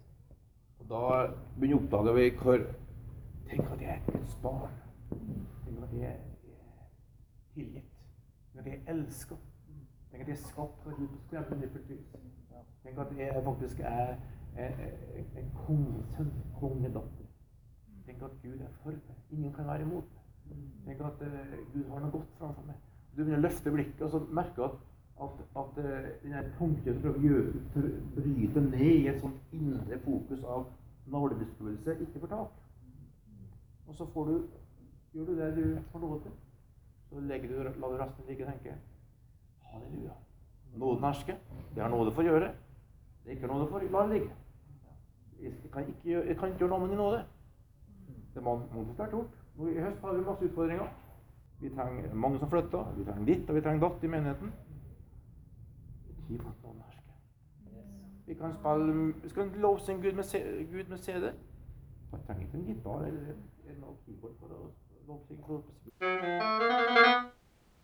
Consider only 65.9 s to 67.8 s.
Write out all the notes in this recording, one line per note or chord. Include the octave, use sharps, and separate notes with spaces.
F#3
F#3
F3
A3
A#3
B3
A#3
B3
A#3
B3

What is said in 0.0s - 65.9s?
Og da begynner oppdager vi hvor Tenk at jeg er Guds barn. Tenk at jeg er tilgitt. Tenk at jeg er elska. Tenk at jeg er skapt for et skremmende vis. Tenk at jeg faktisk er en kongesønn, kongedatter. Tenk at Gud er for meg. Ingen kan være imot meg. Tenk at uh, Gud har noe godt framfor meg. Du begynner å løfte blikket og så merker at, at, at denne den tanken prøver å bryte ned i et sånt indre fokus av navlebeskuelse, ikke får tak. Og så får du, gjør du det du får lov til. Så legger du, lar du resten ligge og tenke Halleluja. Nåden hersker. Det har nåde for å gjøre. Det er ikke nåde for la det ligge. Jeg kan ikke, jeg kan ikke gjøre noe med din nåde. Det må vært gjort. I høst har vi masse utfordringer. Vi trenger mange som flytter. Vi trenger ditt og vi trenger datt i menigheten. Gi for at noen hersker. Vi kan spille Vi skal lovsynge Gud Gud med CD. Man trenger ikke en gitar eller en keyboard for å lovsynge Gud.